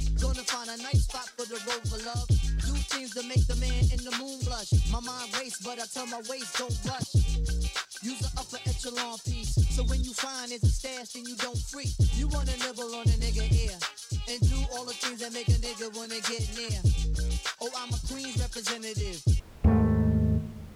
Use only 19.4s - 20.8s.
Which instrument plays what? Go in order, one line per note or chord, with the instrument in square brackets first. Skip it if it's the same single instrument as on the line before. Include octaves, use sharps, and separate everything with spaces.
[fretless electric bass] D#2 G#2 A3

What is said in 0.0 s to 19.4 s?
gonna find a nice spot for the rover, love. Do things to make the man in the moon blush. My mind race, but I tell my waist don't rush. Use the upper echelon piece. So when you find it's a stash, then you don't freak. You wanna nibble on a nigga ear. And do all the things that make a nigga wanna get near. Oh, I'm a Queens representative.